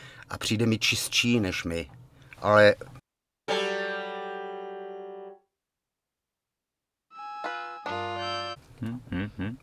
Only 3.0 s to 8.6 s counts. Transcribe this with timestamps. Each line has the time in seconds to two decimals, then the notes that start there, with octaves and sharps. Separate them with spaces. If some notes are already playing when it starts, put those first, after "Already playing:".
3.48 F#3 G3 A4
7.13 G#5 E6
7.44 F4 B4
7.86 G2 D4 F4 A#4 D#6
8.19 D5 E6 G6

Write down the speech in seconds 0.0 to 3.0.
a přijde mi čistší než my. Ale,